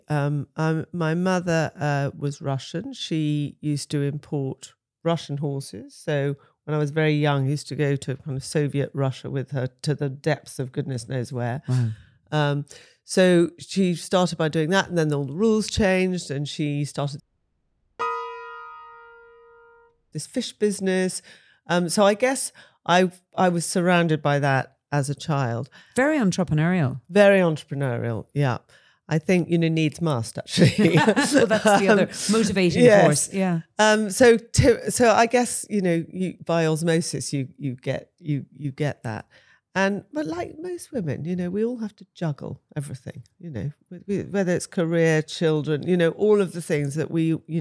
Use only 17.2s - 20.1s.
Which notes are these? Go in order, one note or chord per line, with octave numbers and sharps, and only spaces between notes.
A#4 B5 D#6